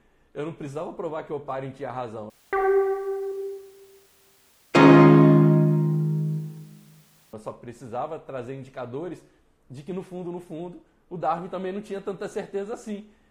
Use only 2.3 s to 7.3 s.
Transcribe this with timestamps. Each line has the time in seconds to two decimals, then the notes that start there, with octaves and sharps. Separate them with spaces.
2.53 G4
4.75 D#3 G#3 C#4 D#4 F4 D#5